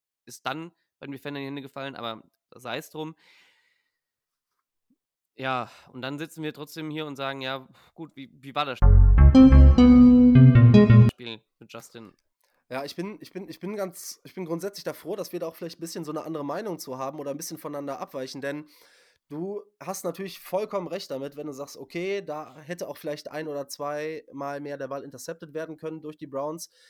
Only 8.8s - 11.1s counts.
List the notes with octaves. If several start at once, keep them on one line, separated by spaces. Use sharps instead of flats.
F#1
C#2
C4
C#2
B3
C3
A#2
G#3
A#2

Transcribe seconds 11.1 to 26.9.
Spiel mit Justin? Ja, ich bin, ich bin, ich bin ganz, ich bin grundsätzlich da froh, dass wir da auch vielleicht ein bisschen so eine andere Meinung zu haben oder ein bisschen voneinander abweichen, denn du hast natürlich vollkommen recht damit, wenn du sagst, okay, da hätte auch vielleicht ein oder zwei Mal mehr der Ball intercepted werden können durch die Browns,